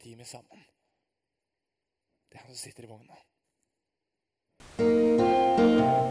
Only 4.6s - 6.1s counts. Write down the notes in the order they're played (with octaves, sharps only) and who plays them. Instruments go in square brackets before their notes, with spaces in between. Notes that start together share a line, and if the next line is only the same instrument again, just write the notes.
[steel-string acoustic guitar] A#3 D#4
C4 F4
A#3 D#4
C3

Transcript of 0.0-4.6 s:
teamet sammen? Det er han som sitter i vogna.